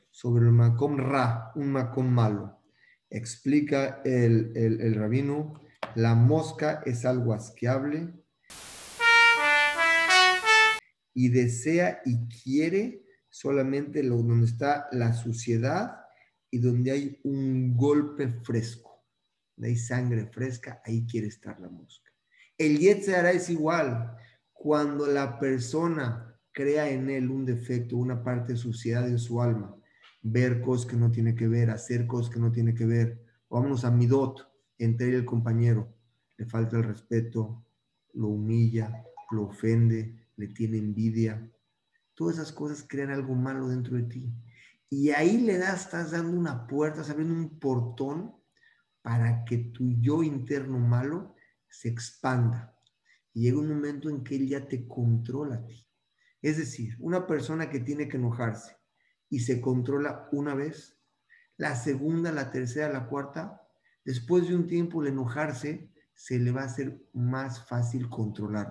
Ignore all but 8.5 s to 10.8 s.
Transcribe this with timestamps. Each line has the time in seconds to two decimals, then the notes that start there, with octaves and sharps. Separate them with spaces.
9.00 A#4
9.38 D4
9.77 E4
10.08 F#4
10.44 A4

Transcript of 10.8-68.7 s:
y desea y quiere solamente lo, donde está la suciedad y donde hay un golpe fresco hay sangre fresca, ahí quiere estar la mosca. El hará es igual. Cuando la persona crea en él un defecto, una parte de suciedad en su alma, ver cosas que no tiene que ver, hacer cosas que no tiene que ver, vámonos a Midot, entre el compañero, le falta el respeto, lo humilla, lo ofende, le tiene envidia. Todas esas cosas crean algo malo dentro de ti. Y ahí le das, estás dando una puerta, estás abriendo un portón para que tu yo interno malo se expanda. Y llega un momento en que él ya te controla a ti. Es decir, una persona que tiene que enojarse y se controla una vez, la segunda, la tercera, la cuarta, después de un tiempo el enojarse se le va a hacer más fácil controlar,